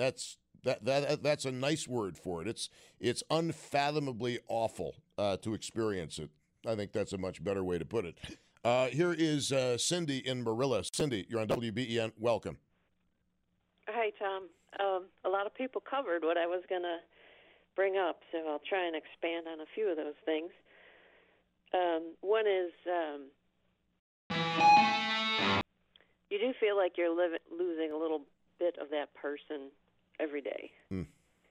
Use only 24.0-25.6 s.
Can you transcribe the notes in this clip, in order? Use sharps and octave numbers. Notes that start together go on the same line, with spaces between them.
E3
G#5
A3
G2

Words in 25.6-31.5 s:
you do feel like you're losing a little bit of that person every day. Mm